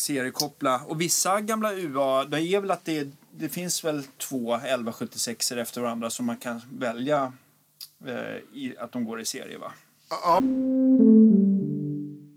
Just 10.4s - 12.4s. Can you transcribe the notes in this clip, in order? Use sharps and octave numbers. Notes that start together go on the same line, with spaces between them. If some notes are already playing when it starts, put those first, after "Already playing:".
Already playing: C4
A3
G3
D3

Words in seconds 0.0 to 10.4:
seriekoppla. Och vissa gamla UA, det är väl att det, det finns väl två 1176 efter varandra som man kan välja eh, i, att de går i serie va? Ja,